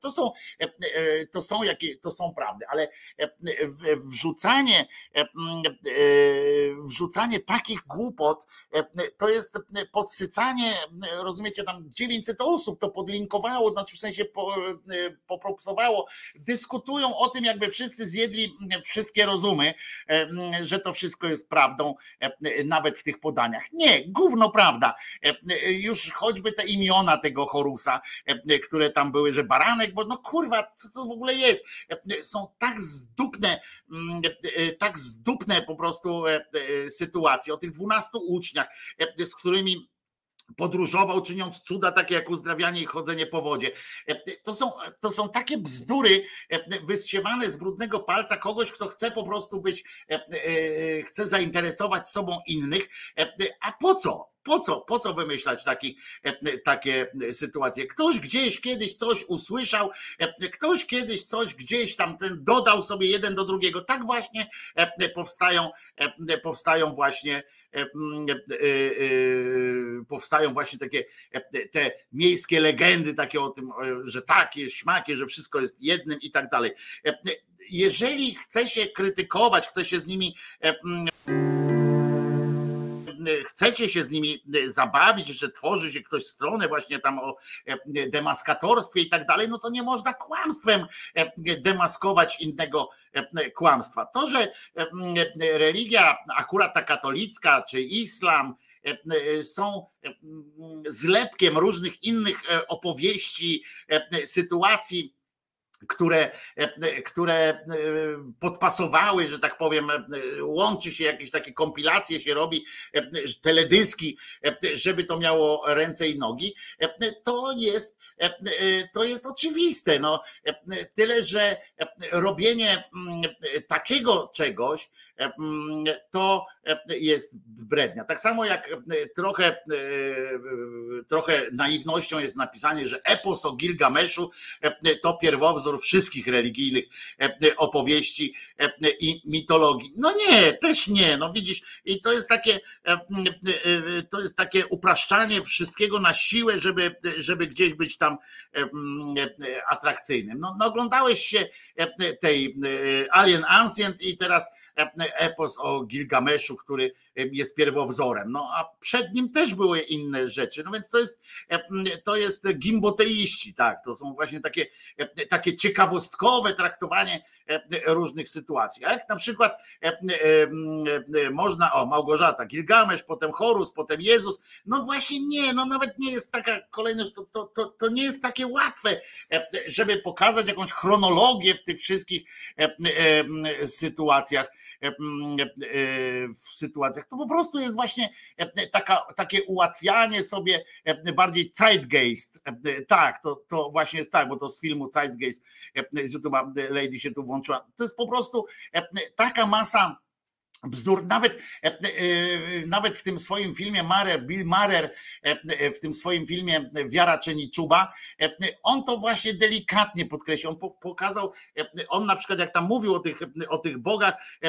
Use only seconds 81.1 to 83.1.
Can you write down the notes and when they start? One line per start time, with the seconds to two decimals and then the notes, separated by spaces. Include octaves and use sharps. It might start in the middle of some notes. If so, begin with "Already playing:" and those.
81.28 D3 C#4 F4 G4
81.69 A#3 F4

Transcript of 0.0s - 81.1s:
To są, e, e, to są jakie, to są prawdy, ale e, wrzucanie, e, e, wrzucanie takich głupot, e, to jest podsycanie, rozumiecie, tam 900 osób to podlinkowało, znaczy w sensie po- e, popropsowało, dyskutują o tym, jakby wszyscy zjedli wszystkie rozumy, e, że to wszystko jest prawdą, e, nawet w tych podaniach. Nie, gówno prawda. E, e, Już choćby te imiona tego Horusa, e, które tam były, że baranek, bo no kurwa, co to w ogóle jest? E, Są tak zdupne, e, tak zdupne po prostu e, e, sytuacje o tych dwunastu uczniach, e, z którymi podróżował, czyniąc cuda takie jak uzdrawianie i chodzenie po wodzie. E, To są, to są takie bzdury e, wysiewane z brudnego palca kogoś, kto chce po prostu być, e, chce zainteresować sobą innych. A po co? Po co, po co wymyślać takich, e, takie sytuacje? Ktoś gdzieś kiedyś coś usłyszał, ktoś kiedyś coś gdzieś tam ten dodał sobie jeden do drugiego. Tak właśnie powstają, powstają właśnie powstają właśnie takie te miejskie legendy takie o tym, że takie, śmakie, że wszystko jest jednym i tak dalej jeżeli chce się krytykować, chce się z nimi, e,